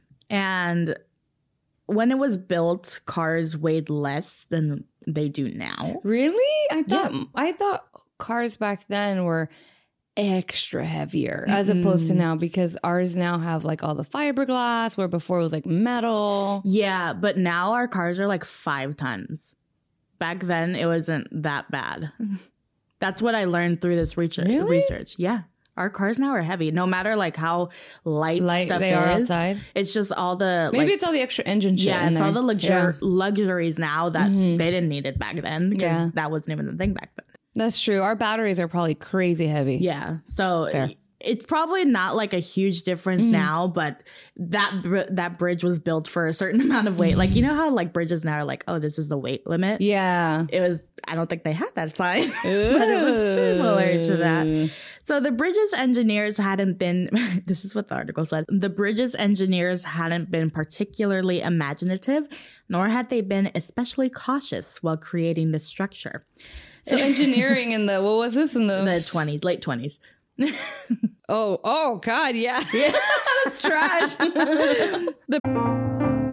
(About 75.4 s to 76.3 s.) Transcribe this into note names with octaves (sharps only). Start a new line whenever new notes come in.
A#1 C4
A#3
A#2 C4
A#1
D4
D2 C4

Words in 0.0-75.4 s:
And when it was built, cars weighed less than they do now. Really? I thought I thought cars back then were extra heavier as opposed to now because ours now have like all the fiberglass where before it was like metal. Yeah, but now our cars are like five tons. Back then, it wasn't that bad. That's what I learned through this research. Really? Research, yeah. Our cars now are heavy, no matter like how light, Light stuff they are is. outside. It's just all the Maybe like, it's all the extra engine shit. yeah, it's all the luxur- Yeah. Mm-hmm. luxuries now that they didn't need it back then because Yeah. that wasn't even the thing back then. That's true. Our batteries are probably crazy heavy. Yeah. So Fair. it's probably not like a huge difference Mm-hmm. now, but that br- that bridge was built for a certain amount of weight. Like you know how like bridges now are like, oh, this is the weight limit. Yeah. It was. I don't think they had that sign, but it was similar to that. So the bridge's engineers hadn't been. This is what the article said. The bridge's engineers hadn't been particularly imaginative, nor had they been especially cautious while creating this structure. So engineering in the what was this in the, The twenties, late twenties. oh oh god yeah that's trash The